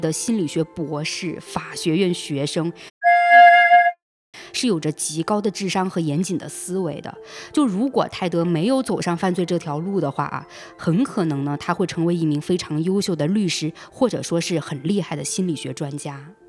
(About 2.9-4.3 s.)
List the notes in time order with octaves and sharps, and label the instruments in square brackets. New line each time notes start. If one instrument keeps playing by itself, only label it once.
[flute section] F5 G#6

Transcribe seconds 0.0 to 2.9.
的心理学博士、法学院学生